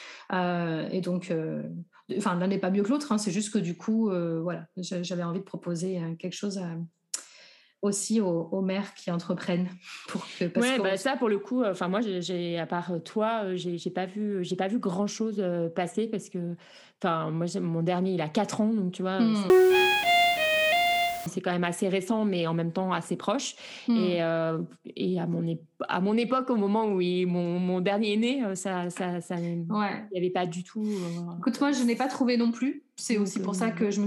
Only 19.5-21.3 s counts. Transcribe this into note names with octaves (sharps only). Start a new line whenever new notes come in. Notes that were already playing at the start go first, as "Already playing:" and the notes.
Already playing: F#4
G#5
F5
D#5
F5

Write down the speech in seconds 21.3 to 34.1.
c'est quand même assez récent mais en même temps assez proche hmm. et euh, et à mon à mon époque au moment où mon, mon dernier est né ça ça ça il y avait pas du tout écoute moi je n'ai pas trouvé non plus c'est aussi pour ça que je me